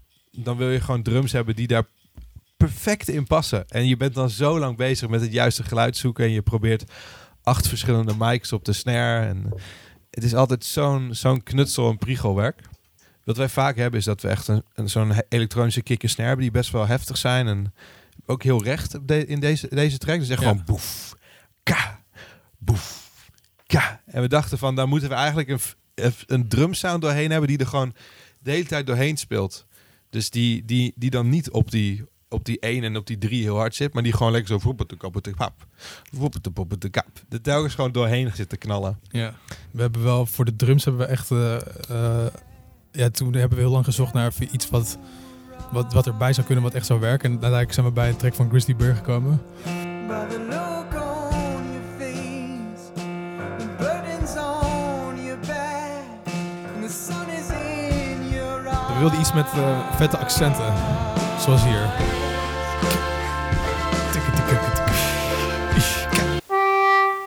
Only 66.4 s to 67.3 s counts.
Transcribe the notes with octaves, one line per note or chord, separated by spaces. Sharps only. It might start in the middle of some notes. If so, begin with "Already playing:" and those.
G4